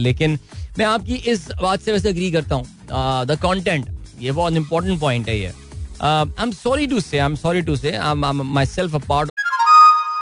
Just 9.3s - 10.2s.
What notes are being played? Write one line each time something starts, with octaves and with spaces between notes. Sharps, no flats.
G#6
F6
C6
A#5
D#6